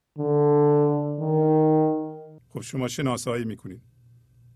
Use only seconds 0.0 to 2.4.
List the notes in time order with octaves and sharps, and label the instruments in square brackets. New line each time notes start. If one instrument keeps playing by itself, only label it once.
[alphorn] D3
D#3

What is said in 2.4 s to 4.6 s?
خب شما شناسایی می‌کنید.